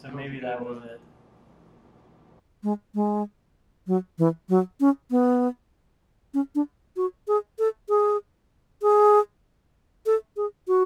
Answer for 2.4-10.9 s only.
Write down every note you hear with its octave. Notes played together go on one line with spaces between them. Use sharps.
G#3
G#3
F#3
E3
F#3
C#4
B3
C#4
D4
F#4
G#4
A4
G#4
G#4
A4
G#4
F#4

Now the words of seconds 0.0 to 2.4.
So maybe that was it.